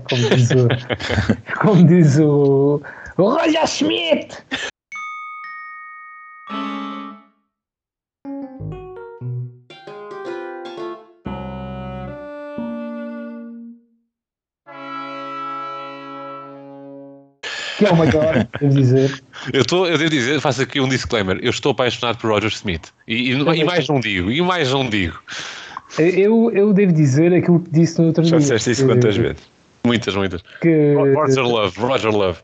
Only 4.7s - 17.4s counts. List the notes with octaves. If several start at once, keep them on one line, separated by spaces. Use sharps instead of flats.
D#6 C#7
A#6
G#3 A3 C#4 D6 E6
C#4
C4
G#1
F#4
A#4
B2
F5 G5
G#3
G4
C4 F4 B4
F5 G#5 A5 C#6
A3 F4
C2 F#3
D4
A#3
C#3 C#4 E4 E5